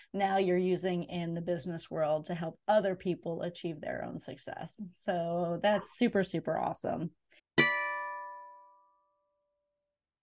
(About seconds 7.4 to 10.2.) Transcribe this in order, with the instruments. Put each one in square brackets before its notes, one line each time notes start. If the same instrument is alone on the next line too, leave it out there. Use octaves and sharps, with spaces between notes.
[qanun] D5 B5